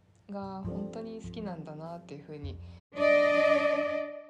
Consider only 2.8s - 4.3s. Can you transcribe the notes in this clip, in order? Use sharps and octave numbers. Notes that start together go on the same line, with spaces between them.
D4 D5 D#5